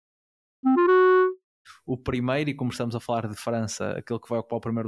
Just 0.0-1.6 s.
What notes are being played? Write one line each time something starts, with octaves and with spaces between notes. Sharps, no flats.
C4
F4
F#4